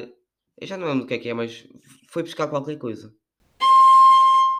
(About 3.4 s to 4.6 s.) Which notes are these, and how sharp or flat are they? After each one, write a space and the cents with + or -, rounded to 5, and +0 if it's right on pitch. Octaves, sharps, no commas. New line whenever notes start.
C6 +20